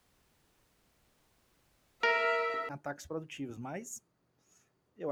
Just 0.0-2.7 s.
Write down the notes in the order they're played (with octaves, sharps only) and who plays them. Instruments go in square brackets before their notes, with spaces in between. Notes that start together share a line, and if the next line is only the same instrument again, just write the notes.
[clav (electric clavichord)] A#4 [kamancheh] E5